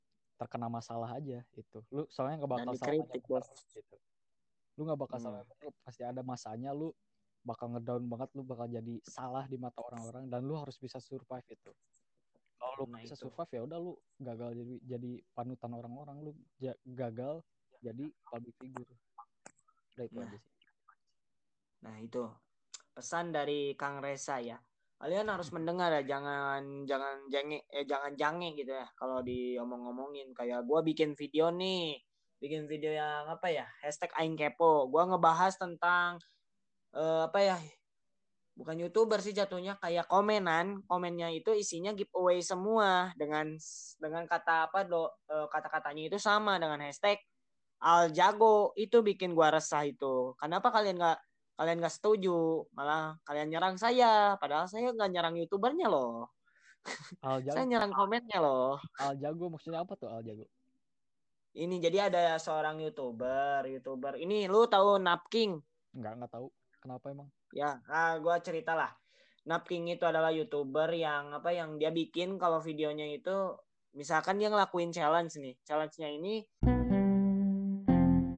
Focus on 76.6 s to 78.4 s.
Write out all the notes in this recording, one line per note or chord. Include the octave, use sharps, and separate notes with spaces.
B1 B3
G3
F1 F3 C4